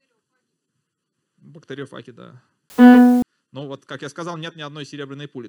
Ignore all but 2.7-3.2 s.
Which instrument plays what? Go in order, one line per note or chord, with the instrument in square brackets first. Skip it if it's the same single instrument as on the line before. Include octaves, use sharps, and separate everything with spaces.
[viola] B3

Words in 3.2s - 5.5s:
Ну вот, как я сказал, нет ни одной серебряной пули.